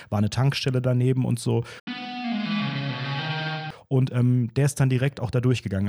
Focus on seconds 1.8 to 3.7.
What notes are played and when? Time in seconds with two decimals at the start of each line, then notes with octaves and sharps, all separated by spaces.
1.88 B3
2.24 A#3
2.31 G#3
2.45 E3
2.61 C#3
2.75 C#3
2.90 B2
3.04 C#3
3.18 D#3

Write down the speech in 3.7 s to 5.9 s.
Und ähm, der ist dann direkt auch da durchgegangen.